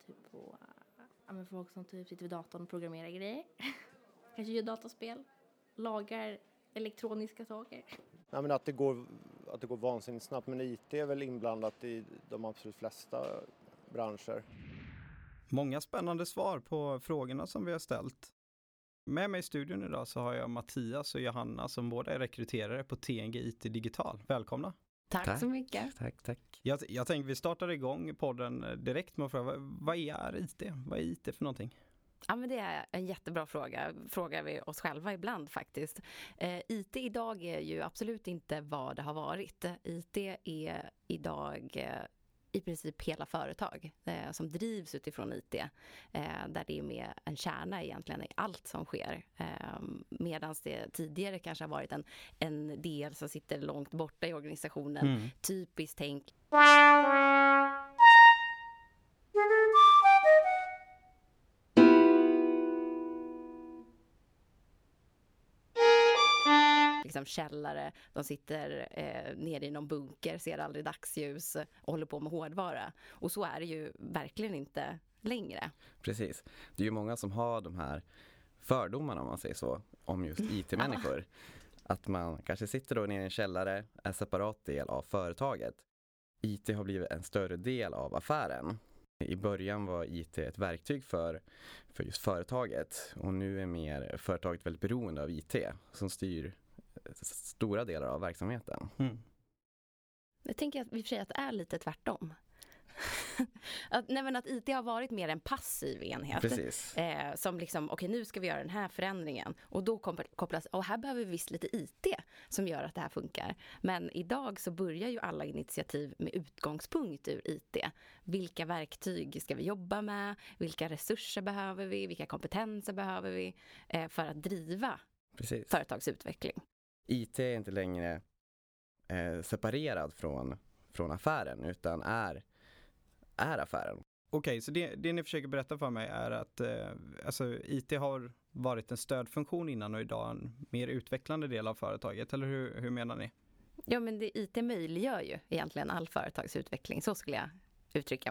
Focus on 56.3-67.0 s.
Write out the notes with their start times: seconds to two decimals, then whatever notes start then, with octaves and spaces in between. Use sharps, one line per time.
56.53 D4
57.03 C#4
57.99 A#5
59.35 G#4
59.49 A4
59.73 D6
60.03 G5
60.24 D#5
60.44 F#5
61.77 B3 E4 F4 G4
65.77 G#4 A#4
66.17 D6
66.47 D4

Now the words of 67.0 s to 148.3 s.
liksom källare. De sitter eh, nere i någon bunker, ser aldrig dagsljus och håller på med hårdvara. Och så är det ju verkligen inte längre. Precis. Det är ju många som har de här fördomarna om man säger så, om just IT-människor. Att man kanske sitter då nere i en källare, en separat del av företaget. IT har blivit en större del av affären. I början var IT ett verktyg för, för just företaget och nu är mer företaget väldigt beroende av IT som styr stora delar av verksamheten. Mm. Jag tänker att, i och för att det är lite tvärtom. Att, nej men att IT har varit mer en passiv enhet. Eh, som liksom, okej okay, nu ska vi göra den här förändringen. Och då kopplas, och här behöver vi visst lite IT som gör att det här funkar. Men idag så börjar ju alla initiativ med utgångspunkt ur IT. Vilka verktyg ska vi jobba med? Vilka resurser behöver vi? Vilka kompetenser behöver vi? Eh, för att driva Precis. företagsutveckling. IT är inte längre eh, separerad från, från affären utan är är affären. Okej, okay, så det, det ni försöker berätta för mig är att eh, alltså, IT har varit en stödfunktion innan och idag en mer utvecklande del av företaget, eller hur, hur menar ni? Ja, men det, IT möjliggör ju egentligen all företagsutveckling, så skulle jag uttrycka